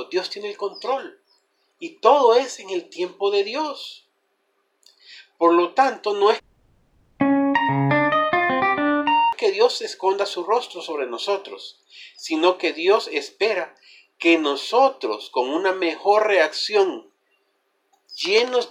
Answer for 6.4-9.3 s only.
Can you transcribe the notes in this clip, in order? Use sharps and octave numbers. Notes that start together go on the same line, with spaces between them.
C#4
A#5
C#3
D4
D#5
F4
C4
G4
D4
A#5